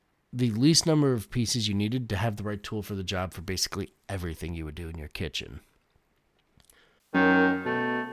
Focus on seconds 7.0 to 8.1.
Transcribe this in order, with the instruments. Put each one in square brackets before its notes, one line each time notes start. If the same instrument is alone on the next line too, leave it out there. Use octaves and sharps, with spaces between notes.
[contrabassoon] F#2 [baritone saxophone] D#3
[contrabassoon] B2 [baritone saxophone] A3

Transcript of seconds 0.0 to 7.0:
the least number of pieces you needed to have the right tool for the job for basically everything you would do in your kitchen.